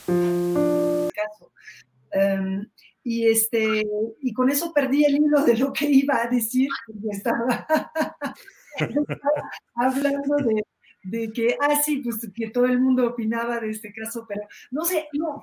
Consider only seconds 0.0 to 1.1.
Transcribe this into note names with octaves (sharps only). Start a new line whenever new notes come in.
F3
D4